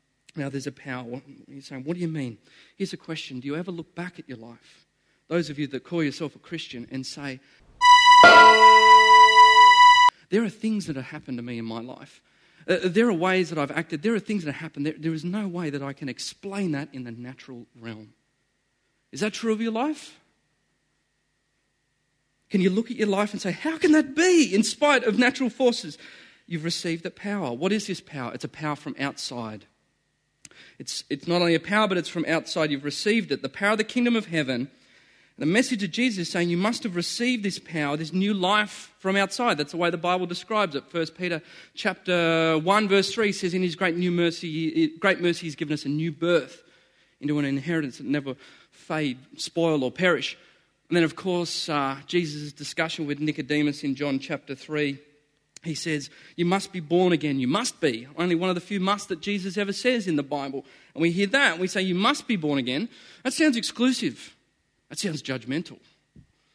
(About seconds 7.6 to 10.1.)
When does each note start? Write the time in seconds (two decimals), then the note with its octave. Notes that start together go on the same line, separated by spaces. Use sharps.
7.81 B5
8.24 A3 F5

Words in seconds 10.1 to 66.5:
there are things that have happened to me in my life. Uh, there are ways that I've acted. There are things that have happened. There, there is no way that I can explain that in the natural realm. Is that true of your life? Can you look at your life and say, How can that be in spite of natural forces? You've received the power. What is this power? It's a power from outside. It's, it's not only a power, but it's from outside. You've received it. The power of the kingdom of heaven The message of Jesus is saying you must have received this power, this new life from outside. That's the way the Bible describes it. First Peter chapter 1 verse 3 says in his great new mercy, great mercy he's given us a new birth into an inheritance that never fade, spoil or perish. And then of course, uh, Jesus' discussion with Nicodemus in John chapter 3 he says, You must be born again. You must be. Only one of the few must that Jesus ever says in the Bible. And we hear that and we say, You must be born again. That sounds exclusive. That sounds judgmental.